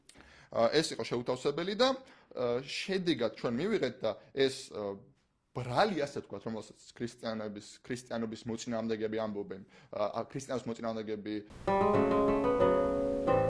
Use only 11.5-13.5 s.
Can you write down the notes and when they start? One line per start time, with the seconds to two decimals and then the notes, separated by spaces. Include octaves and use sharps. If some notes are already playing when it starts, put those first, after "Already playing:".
11.67 G3
11.81 G#3
11.94 C#3 F#3 A3
12.11 G#3
12.28 A3
12.44 B3
12.60 C#3 F#3 B3
13.27 A2 E3 G3 C4